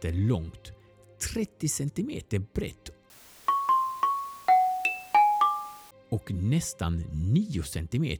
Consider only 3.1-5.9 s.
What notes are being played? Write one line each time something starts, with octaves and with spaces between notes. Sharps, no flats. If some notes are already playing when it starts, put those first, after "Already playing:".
C#6
C6
C#6
F#5
E7
G#5
D6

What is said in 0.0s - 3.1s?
långt, 30 cm brett